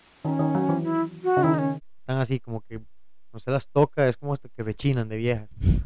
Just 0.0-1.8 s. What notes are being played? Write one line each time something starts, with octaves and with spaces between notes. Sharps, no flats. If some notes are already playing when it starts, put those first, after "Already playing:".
D#3 C#4
D#3
F#3
E3
E4
F#4
C#3
D#3 E4
D#4
C#4